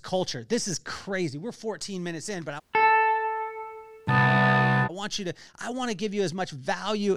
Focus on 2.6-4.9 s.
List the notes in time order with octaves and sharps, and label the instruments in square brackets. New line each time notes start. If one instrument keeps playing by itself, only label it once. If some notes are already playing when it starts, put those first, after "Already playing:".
[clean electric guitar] A4
[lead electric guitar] C2 [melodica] B3 A5